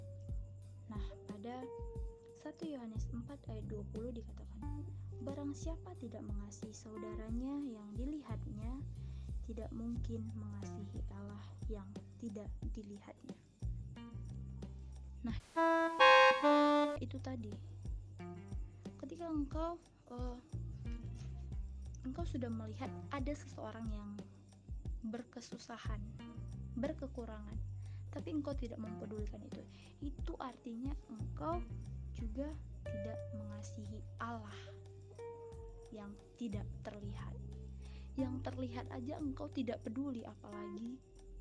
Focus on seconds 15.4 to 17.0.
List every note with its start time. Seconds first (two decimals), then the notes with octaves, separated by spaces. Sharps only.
15.56 E4
16.00 C5 G#5 A#5 C#6
16.43 D4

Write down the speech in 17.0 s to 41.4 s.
itu tadi. Ketika engkau uh, engkau sudah melihat ada seseorang yang berkesusahan, berkekurangan, tapi engkau tidak mempedulikan itu. Itu artinya engkau juga tidak mengasihi Allah yang tidak terlihat. Yang terlihat aja engkau tidak peduli apalagi